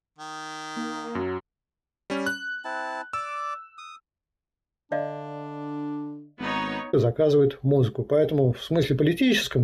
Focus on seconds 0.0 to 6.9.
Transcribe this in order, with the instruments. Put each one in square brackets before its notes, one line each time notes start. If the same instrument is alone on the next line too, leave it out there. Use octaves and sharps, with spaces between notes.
[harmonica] D#3
[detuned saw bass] A#3 [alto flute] D#4
[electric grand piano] F#2 F#3 [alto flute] F#4
[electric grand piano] G3 C#4
F#6
[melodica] C4 E4 A5
[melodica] D5 D6 [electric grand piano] E6
[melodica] D#6
[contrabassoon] D3 [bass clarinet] D4 [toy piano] D5 D#5 F5
[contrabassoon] G#1 [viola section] B3 D#4 C#5